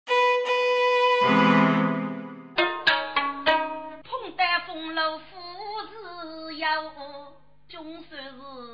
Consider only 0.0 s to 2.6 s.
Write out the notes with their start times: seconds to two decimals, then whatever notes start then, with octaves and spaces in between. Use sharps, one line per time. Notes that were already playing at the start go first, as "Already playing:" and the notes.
0.08 B4
0.47 B4
1.21 C3 E3 G#3 B3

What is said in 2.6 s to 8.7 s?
碰得风流富士有，总算是